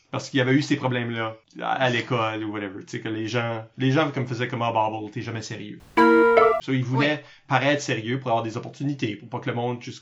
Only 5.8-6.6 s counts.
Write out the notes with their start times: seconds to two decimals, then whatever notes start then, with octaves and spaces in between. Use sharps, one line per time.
5.97 A#3 E4 A#4 B5
6.37 A4 E5 F5 D6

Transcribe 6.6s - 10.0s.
Ça, ils voulaient paraître sérieux pour avoir des opportunités, pour pas que le monde juste